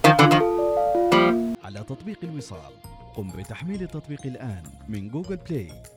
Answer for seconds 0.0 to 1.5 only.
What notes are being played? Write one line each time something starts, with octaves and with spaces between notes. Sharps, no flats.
D#3 F3 F5
D3 E3
F4
D#3 F3
A4
D5
F5
F4
F3 G3 A#3
A#3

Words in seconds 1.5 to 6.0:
على تطبيق الوصال. قم بتحميل التطبيق الآن من جوجل بلاي